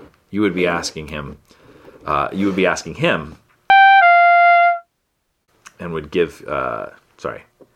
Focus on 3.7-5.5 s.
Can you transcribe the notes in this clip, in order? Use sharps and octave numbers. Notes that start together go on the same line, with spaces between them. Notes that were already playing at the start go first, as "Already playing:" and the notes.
Already playing: G5
F5